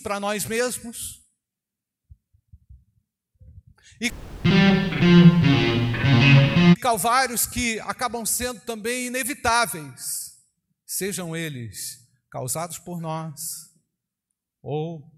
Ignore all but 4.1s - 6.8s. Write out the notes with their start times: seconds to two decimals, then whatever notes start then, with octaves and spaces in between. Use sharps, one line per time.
4.45 F3
4.51 G3
5.02 F3
5.43 C#3
5.53 A#2
6.04 C#3
6.12 A#2
6.21 C#3
6.56 F3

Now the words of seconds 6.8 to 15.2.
calvários que acabam sendo também inevitáveis, sejam eles causados por nós ou